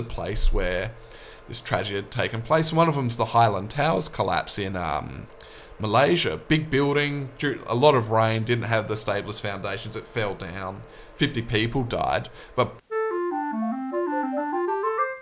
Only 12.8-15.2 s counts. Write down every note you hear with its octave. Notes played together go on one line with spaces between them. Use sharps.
A4
F4
D4 G5
A3
F5
C4
F4 D5
D4
C5
C4
D5
D4
F4 G5
G4 A5
A4 C6
C5 D6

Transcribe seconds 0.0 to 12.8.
place where this tragedy had taken place. One of them's the Highland Towers collapse in um, Malaysia. Big building, a lot of rain, didn't have the stablest foundations, it fell down. 50 people died. But